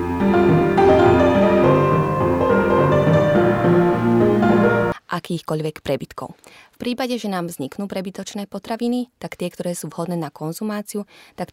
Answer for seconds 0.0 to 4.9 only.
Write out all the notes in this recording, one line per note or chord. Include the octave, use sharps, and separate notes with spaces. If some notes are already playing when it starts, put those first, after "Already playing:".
Already playing: F2
G3
F4
D#3
F2 G4
D#4
F4
F2
D5
G3
D#5
G1 C5
D#3
F2
C5
G3 A#4
C5
G1
D5
D#3
D5
A#1 F4
F3
A#2
G#3 D#4
F4
A#1
A#4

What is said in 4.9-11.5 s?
akýchkoľvek prebytkov. V prípade, že nám vzniknú prebytočné potraviny, tak tie, ktoré sú vhodné na konzumáciu, tak